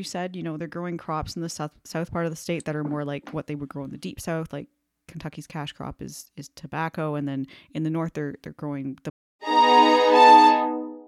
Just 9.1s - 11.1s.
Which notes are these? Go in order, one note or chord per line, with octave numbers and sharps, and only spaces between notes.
B3 D#4 G#4 A#5
A5